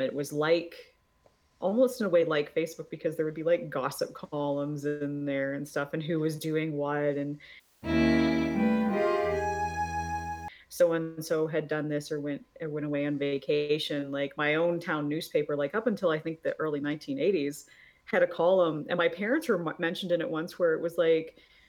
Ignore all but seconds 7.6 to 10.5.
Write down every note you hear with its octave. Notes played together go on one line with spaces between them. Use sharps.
D#2 A#3 C#4 E4 D6
G3 A3 B4 G5
F4 G4 G#4 D#5 F5
E2 G#5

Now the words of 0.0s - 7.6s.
It was like almost in a way like Facebook because there would be like gossip columns in there and stuff and who was doing what and